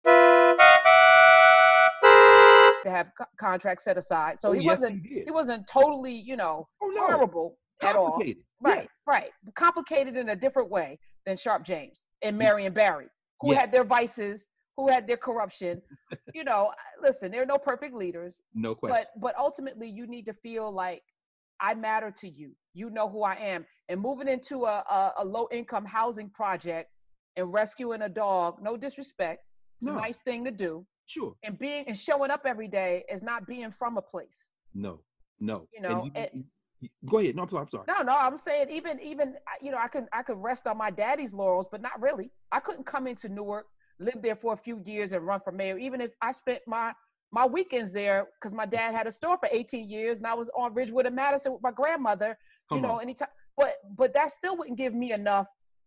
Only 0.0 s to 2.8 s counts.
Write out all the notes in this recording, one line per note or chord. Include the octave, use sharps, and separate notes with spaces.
F4 B4 E5
D#5 F5 F#5 C#6 D#6 F6
E5 F#5 D6 F#6
G#4 A#4 C5 B5 E6 F#6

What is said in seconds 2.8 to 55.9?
to have co- contracts set aside. So Oh, he yes, wasn't he he wasn't totally, you know, Oh, no. horrible at all. Complicated. Yeah. Right, right. Complicated in a different way than Sharpe James and Marion Barry, who Yes. had their vices, who had their corruption. you know, listen, there are no perfect leaders, No question. but but ultimately you need to feel like I matter to you. You know who I am. And moving into a, a, a low income housing project and rescuing a dog, no disrespect, it's No. a nice thing to do. sure. And being and showing up every day is not being from a place. No. No. You know, you- it- you- go ahead. No, I'm sorry. No, no, I'm saying even even you know I can I could rest on my daddy's laurels, but not really. I couldn't come into Newark, live there for a few years, and run for mayor. Even if I spent my my weekends there, because my dad had a store for 18 years, and I was on Ridgewood and Madison with my grandmother. Come you know, on. anytime. But but that still wouldn't give me enough